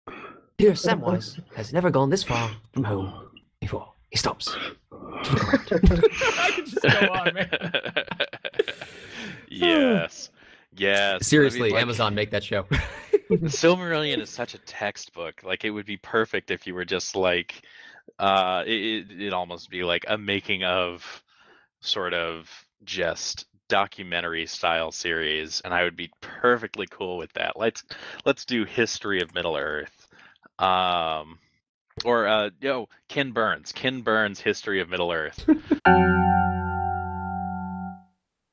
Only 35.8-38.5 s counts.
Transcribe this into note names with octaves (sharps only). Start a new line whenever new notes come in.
F2 F#3 F#5 G5 A5 F6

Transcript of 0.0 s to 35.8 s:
Here, Samwise has never gone this far from home before. He stops. To look around. I could just go on, man. yes. Yes. Seriously, I mean, like, Amazon make that show. Silmarillion is such a textbook. Like it would be perfect if you were just like, uh, it, it- it'd almost be like a making of, sort of just documentary style series, and I would be perfectly cool with that. Let's let's do history of Middle Earth, um, or uh, yo, Ken Burns, Ken Burns' history of Middle Earth,